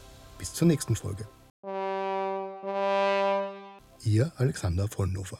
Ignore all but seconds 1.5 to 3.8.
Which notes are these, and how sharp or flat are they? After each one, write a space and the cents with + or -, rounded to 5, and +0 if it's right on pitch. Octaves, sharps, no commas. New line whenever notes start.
G3 -25
G3 +10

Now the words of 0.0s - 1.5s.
Bis zur nächsten Folge.